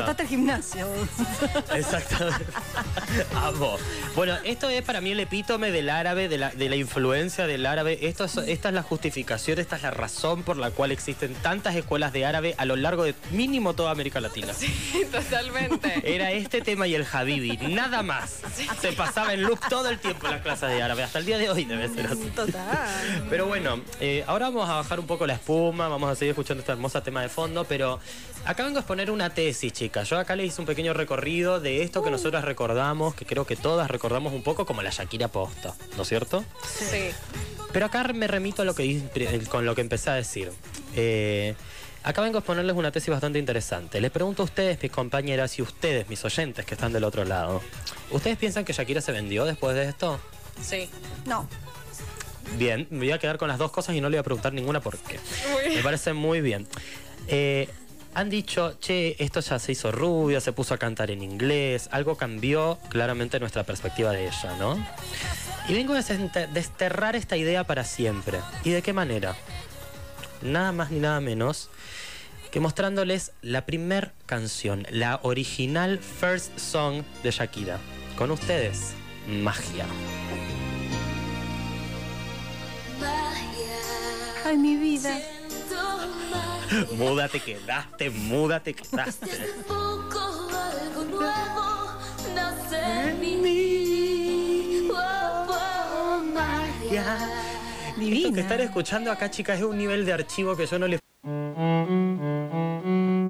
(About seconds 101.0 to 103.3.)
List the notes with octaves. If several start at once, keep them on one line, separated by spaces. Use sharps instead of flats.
D3
E3
F#3
D3
E3
F#3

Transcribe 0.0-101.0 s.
transportaste al gimnasio. Exactamente. Amo. Bueno, esto es para mí el epítome del árabe, de la, de la influencia del árabe. Esto es- esta es la justificación, esta es la razón por la cual existen tantas escuelas de árabe a lo largo de mínimo toda América Latina. Totalmente. Era este tema y el Habibi, nada más. Se pasaba en loop todo el tiempo las clases de árabe, hasta el día de hoy debe ser así. Total. Pero bueno, eh, ahora vamos a bajar un poco la espuma, vamos a seguir escuchando este hermoso tema de fondo, pero acá vengo a exponer una tesis, chicas. Yo acá le hice un pequeño recorrido de esto que nosotras recordamos, que creo que todas recordamos un poco como la Shakira posta, ¿no es cierto? Sí. Pero acá me remito a lo que con lo que empecé a decir. Eh, acá vengo a exponerles una tesis bastante interesante. Les pregunto a ustedes, mis compañeras, y ustedes, mis oyentes que están del otro lado. ¿Ustedes piensan que Shakira se vendió después de esto? Sí. No. Bien, me voy a quedar con las dos cosas y no le voy a preguntar ninguna por qué. Me parece muy bien. Eh, han dicho, che, esto ya se hizo rubia, se puso a cantar en inglés, algo cambió claramente nuestra perspectiva de ella, ¿no? Y vengo a desterrar esta idea para siempre. ¿Y de qué manera? Nada más ni nada menos que mostrándoles la primer canción, la original first song de Shakira. Con ustedes, Magia. Magia. Ay, mi vida. Magia. Múdate, quedaste, quedaste. Poco algo nuevo nace en mí. Oh, oh, magia. Esto que están escuchando acá, chicas, es un nivel de archivo que yo no les